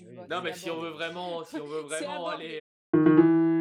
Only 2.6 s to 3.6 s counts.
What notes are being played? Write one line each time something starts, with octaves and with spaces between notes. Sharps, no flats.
D#3
D#3
E3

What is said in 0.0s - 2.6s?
non, mais si on veut vraiment, si on veut vraiment aller.